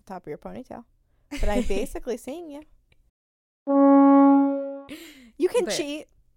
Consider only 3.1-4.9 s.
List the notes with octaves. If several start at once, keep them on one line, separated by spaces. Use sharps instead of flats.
C#4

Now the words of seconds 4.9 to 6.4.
You can But- cheat.